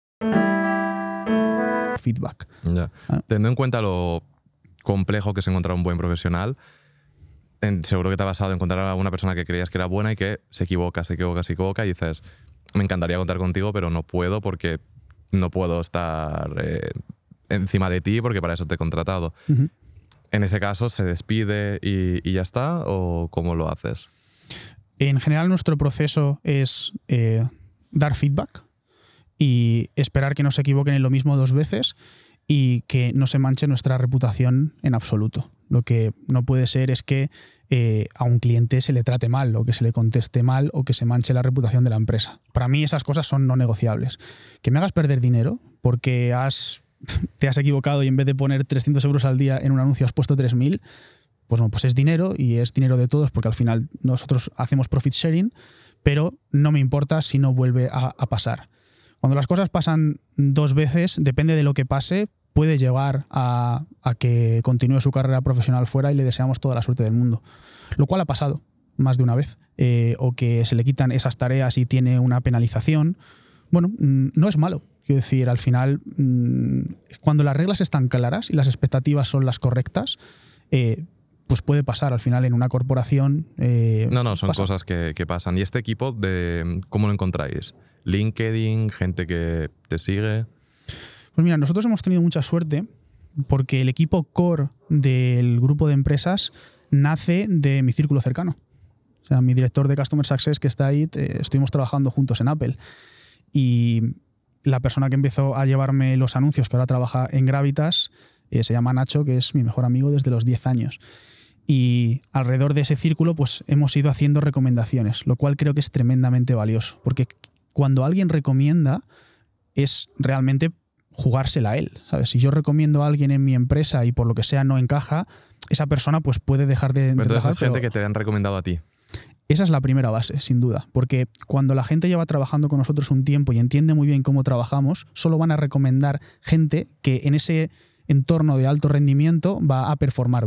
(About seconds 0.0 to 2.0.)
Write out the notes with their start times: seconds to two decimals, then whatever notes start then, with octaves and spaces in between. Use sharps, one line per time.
0.21 A3
0.32 G3 E4
0.63 G4
0.95 E4
1.25 A3 E4
1.57 B3